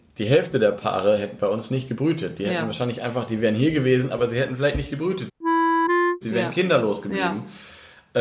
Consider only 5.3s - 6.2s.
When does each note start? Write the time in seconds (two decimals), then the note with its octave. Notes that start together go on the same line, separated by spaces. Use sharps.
5.43 E4
5.88 F4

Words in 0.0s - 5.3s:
die Hälfte der Paare hätten bei uns nicht gebrütet. Die hätten ja. wahrscheinlich einfach, die wären hier gewesen, aber sie hätten vielleicht nicht gebrütet.